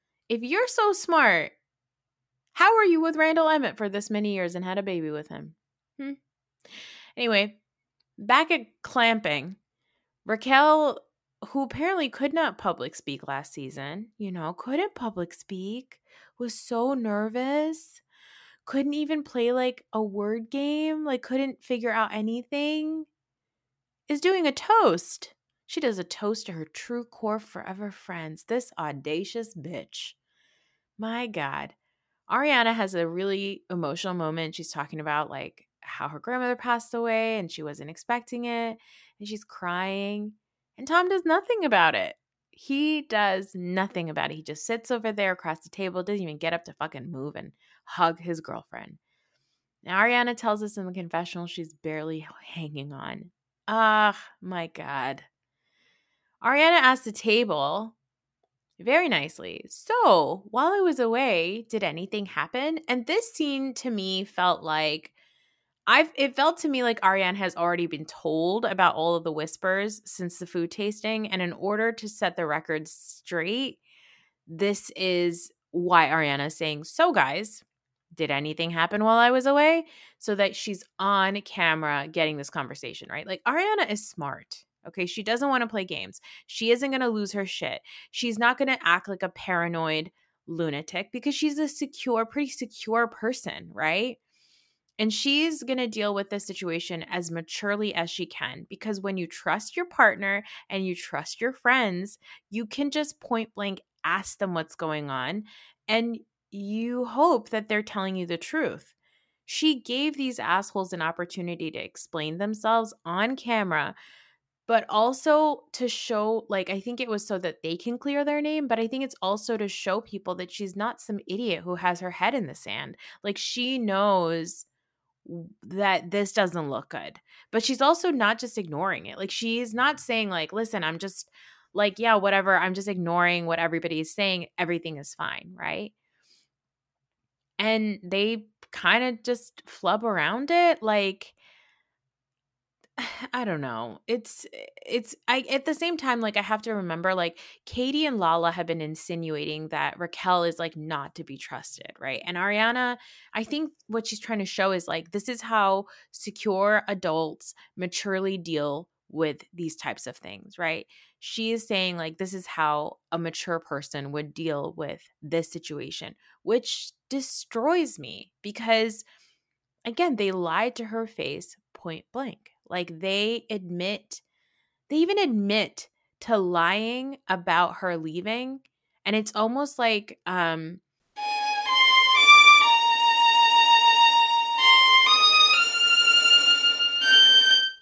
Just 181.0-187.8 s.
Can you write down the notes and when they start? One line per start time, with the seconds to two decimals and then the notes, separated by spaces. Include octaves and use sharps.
181.19 G#5
181.68 C6
182.17 D6
182.65 A#5
184.60 C6
185.08 D#6
185.57 F6
187.03 G6